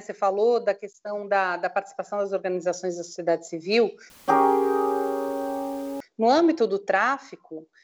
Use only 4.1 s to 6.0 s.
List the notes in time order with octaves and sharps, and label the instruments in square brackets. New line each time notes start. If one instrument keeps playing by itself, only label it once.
[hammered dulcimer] C#4 G4 G#4 A#4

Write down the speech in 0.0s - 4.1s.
Você falou da questão da, da participação das organizações da sociedade civil